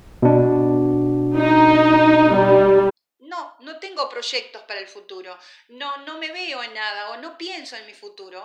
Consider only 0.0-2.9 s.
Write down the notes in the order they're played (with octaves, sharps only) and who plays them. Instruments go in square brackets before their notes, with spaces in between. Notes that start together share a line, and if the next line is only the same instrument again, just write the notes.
[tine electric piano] B2 D4
[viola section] D#4
G3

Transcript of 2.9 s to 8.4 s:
no, no tengo proyectos para el futuro, no, no me veo en nada o no pienso en mi futuro.